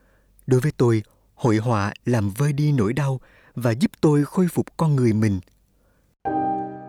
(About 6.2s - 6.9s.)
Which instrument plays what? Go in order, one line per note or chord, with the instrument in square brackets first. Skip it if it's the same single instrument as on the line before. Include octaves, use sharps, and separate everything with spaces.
[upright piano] C3 G3 D#4 A#4 [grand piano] G5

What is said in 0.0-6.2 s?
Đối với tôi, hội họa làm vơi đi nỗi đau và giúp tôi khôi phục con người mình.